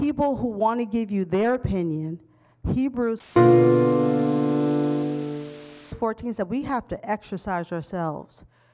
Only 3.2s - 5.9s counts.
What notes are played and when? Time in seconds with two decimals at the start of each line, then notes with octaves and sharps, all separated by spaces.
3.36 B2 D3 A#3 B3 F4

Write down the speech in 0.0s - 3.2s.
people who want to give you their opinion. Hebrews